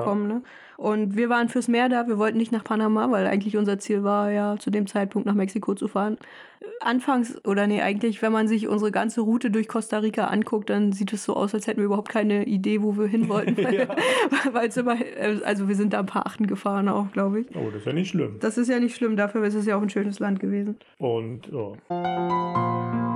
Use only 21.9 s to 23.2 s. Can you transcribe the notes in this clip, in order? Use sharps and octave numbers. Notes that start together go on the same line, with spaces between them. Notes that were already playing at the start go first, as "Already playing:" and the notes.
Already playing: F3 F5
F#5
F3
B5
A#2 C6
A#3